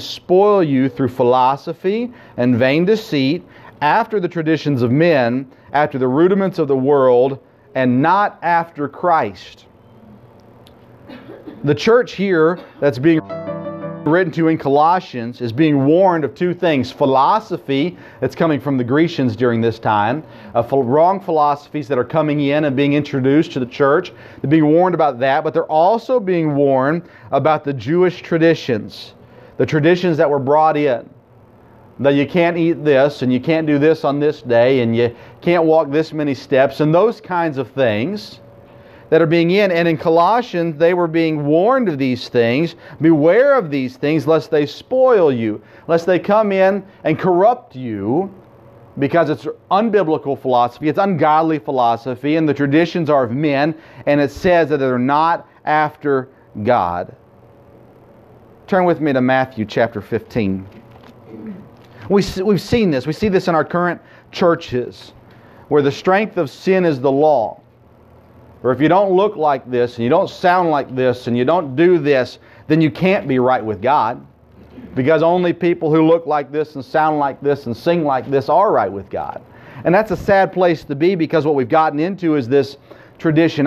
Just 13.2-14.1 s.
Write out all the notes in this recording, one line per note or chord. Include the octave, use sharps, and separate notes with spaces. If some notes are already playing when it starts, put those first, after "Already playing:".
Already playing: G2
E3 E5
E3 D5
E3 D5
E3 D5